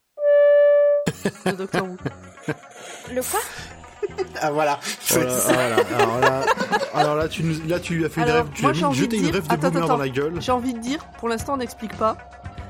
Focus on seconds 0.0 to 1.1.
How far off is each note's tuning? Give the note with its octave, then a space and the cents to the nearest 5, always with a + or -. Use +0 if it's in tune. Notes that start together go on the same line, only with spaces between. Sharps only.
D5 -20